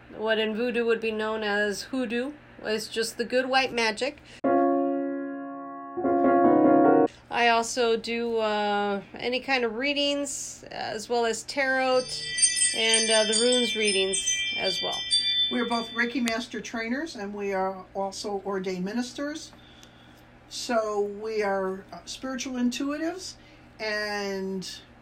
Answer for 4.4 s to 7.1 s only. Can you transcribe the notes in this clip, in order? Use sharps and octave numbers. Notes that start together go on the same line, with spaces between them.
C#4 F4
F#4
C#4 F4
C#4 F4
B3 D#4
C#4 F4
F#4 A#4